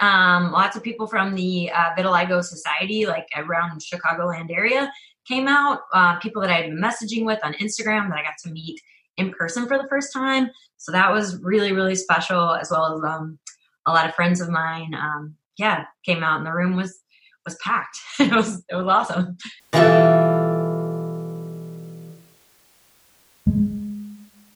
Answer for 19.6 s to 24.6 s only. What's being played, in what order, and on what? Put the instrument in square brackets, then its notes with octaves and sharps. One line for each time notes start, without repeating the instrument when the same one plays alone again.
[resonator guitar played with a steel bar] B2 E3 G3 F4 A4 E5
[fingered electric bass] G#3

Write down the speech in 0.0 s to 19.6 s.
Um, lots of people from the uh, Vitiligo Society, like around Chicagoland area, came out. Uh, people that I had been messaging with on Instagram that I got to meet in person for the first time. So that was really, really special, as well as um, a lot of friends of mine. Um, yeah, came out, and the room was was packed. it was it was awesome.